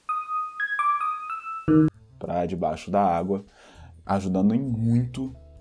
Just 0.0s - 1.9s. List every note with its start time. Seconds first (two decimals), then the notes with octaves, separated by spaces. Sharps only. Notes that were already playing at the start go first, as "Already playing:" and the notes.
0.09 D#6
0.60 G#6
0.79 D6
1.01 D#6
1.30 E6
1.68 D#3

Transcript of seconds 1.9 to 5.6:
para debaixo da água, ajudando em muito